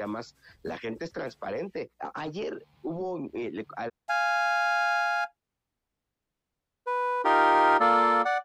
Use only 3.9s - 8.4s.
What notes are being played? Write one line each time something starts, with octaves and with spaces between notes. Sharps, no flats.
F5 G#5
B4
D#4 F4 G4 A#4
A#3 F4 A4 D5
D5 F#5